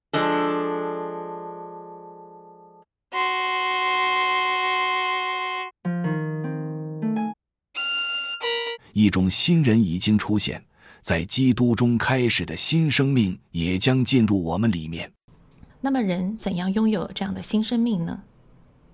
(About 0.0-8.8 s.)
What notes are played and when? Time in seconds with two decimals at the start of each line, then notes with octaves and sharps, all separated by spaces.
0.13 F3 G#3 D4 A4
3.13 F#4 C6
5.85 F3
6.04 D#3
6.44 C4
7.02 A3
7.16 G#5
7.76 F6
8.41 A#4 B5